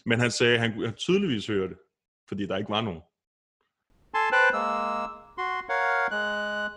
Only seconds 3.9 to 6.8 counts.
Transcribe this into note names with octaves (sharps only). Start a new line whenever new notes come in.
A4 G#5 A5 C6
B4 C5 G5 A5 F#6
G#3 A#3 E6
F#4 C6
A#4 C#5 F5 F#5
G#3 F#6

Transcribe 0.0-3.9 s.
Men han sagde, at han kunne tydeligvis høre det, fordi der ikke var nogen.